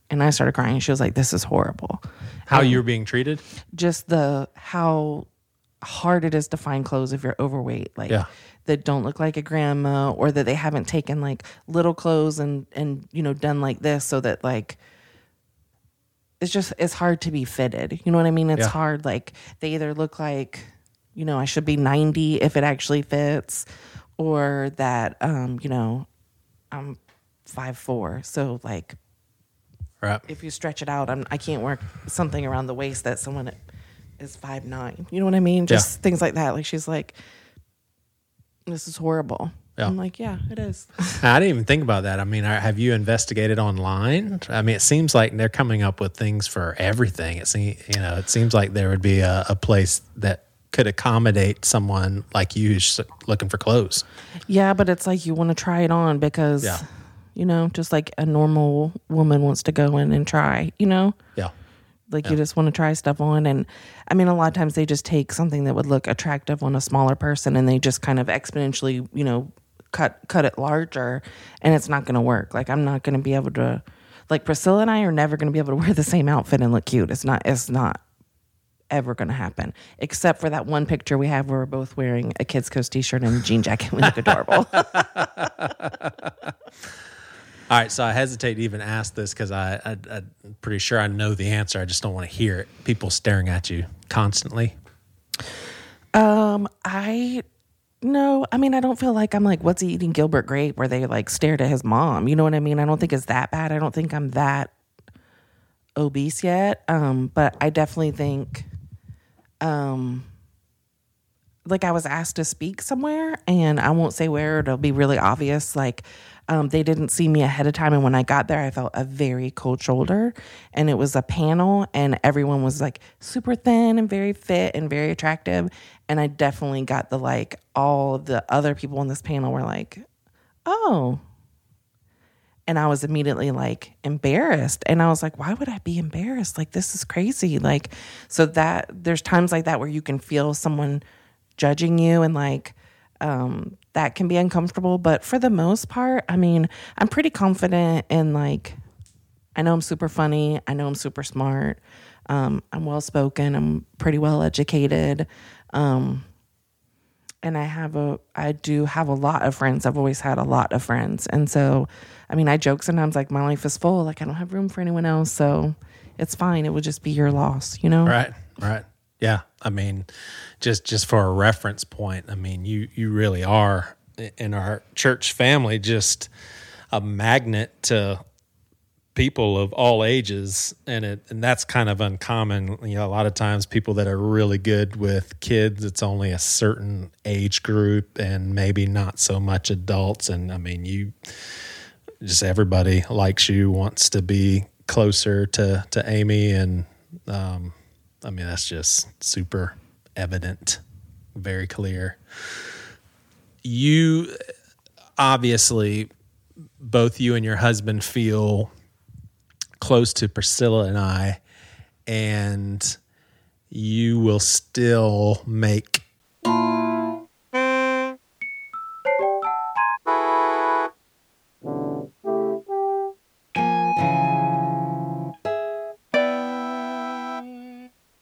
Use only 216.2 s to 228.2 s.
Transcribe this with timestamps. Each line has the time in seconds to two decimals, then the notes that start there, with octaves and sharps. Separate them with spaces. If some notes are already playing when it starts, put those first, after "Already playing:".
216.45 A#2 E4 F4 A5 B5
217.54 C4
218.41 C#7
218.73 E6
219.05 C5 C#5 A5 C7
219.19 G4 D5 G5
219.42 F#5 A5 E6
219.76 G#5 A#5 C6 G#6 D#7
220.07 E4 F#4 G#4 A4 B4
221.63 G2 B2 D3 E3 C#4
222.25 C#3 A3 E4 G4
222.68 G4
223.56 F3 A#3 G#5
223.96 C#3 E3 F3
225.45 G#4 E5
226.14 B3 E4 D5 E5 G5